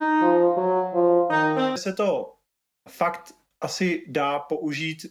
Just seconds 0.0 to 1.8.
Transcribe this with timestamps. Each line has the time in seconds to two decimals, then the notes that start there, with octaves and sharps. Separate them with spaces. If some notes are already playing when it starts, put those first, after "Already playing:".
Already playing: D#4
0.21 F3
0.57 F#3
0.94 F3
1.30 D#3 D#4
1.56 C4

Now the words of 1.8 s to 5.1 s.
se to fakt asi dá použít